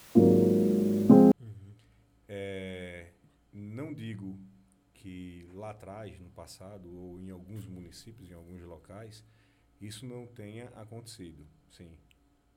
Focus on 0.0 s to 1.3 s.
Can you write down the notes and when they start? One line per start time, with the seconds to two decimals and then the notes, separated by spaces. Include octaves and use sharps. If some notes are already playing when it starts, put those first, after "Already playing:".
0.15 G#1 G#2 F#3 A#3 F4
1.09 F3 G#3 C4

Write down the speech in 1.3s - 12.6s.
Uhum. É, não digo que lá atrás, no passado, ou em alguns municípios, em alguns locais, isso não tenha acontecido. Sim,